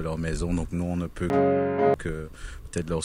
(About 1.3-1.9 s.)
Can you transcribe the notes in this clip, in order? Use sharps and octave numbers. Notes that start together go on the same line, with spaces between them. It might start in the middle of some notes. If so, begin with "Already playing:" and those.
Already playing: F#2 C#3 G#3 C#4
C#3 G#3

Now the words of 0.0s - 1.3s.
leur maison. Donc nous, on ne peut